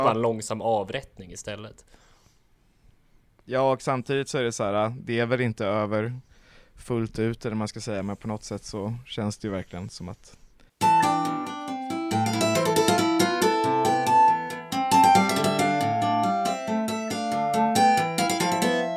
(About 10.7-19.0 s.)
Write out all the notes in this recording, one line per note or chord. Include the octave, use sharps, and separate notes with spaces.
E3 A5
D4 G5
B2
D4
C4
E4
A2 G5
F5
E4
E5
E3 C5
A4
E4 A4
F4
F3 E4
B3 F4
E4 A4
C3
B3 G5
B3 A5
E3
E3
C4
C4 A5
G5
G3 F5
E5
D3
E5
D4 F5
A2
D4
G3
C4 E5
A3
A3 E5
D4 F5
D3
A3
B3 G5
E3
E4 F5
F5
F3 F5
E5
B3 E5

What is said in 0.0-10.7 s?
bara en långsam avrättning istället. Ja, och samtidigt så är det så här, det är väl inte över fullt ut eller man ska säga, men på något sätt så känns det ju verkligen som att